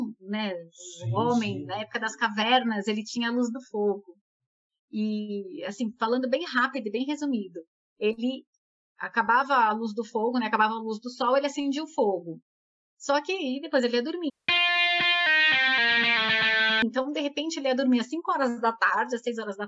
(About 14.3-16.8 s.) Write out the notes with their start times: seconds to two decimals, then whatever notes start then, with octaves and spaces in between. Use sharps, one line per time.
14.49 F4
15.01 F4
15.26 D#4
15.52 C4
15.78 A#3
16.04 A#3
16.17 A3
16.29 A3
16.42 A3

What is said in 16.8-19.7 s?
Então, de repente, ele ia dormir às 5 horas da tarde, às 6 horas da